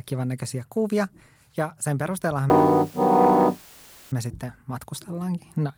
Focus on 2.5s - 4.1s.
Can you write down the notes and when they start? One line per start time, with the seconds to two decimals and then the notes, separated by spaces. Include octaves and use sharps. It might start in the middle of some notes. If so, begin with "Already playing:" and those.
Already playing: G2 D#3 F#3 B3
2.95 G2 D#3 F#3 B3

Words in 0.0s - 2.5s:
kivan näköisiä kuvia. Ja sen perusteellahan